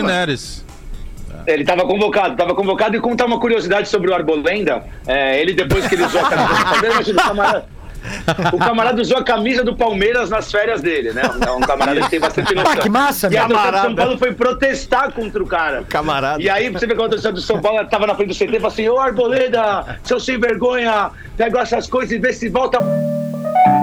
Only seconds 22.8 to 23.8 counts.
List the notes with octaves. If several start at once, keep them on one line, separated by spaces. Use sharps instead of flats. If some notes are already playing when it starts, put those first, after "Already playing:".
Already playing: D#3 G3 A#3 D5
D5
D#5
F#5
C3 G3 D4 A5